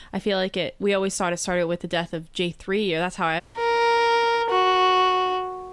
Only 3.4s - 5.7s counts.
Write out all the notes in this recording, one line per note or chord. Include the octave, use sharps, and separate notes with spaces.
A#4
F#4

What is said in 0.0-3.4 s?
I feel like it. We always thought it started with the death of J three, or that's how I